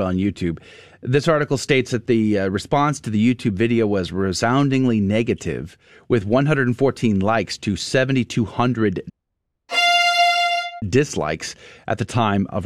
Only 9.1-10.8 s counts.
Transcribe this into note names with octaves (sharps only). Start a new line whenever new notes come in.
F5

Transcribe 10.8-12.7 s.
dislikes at the time of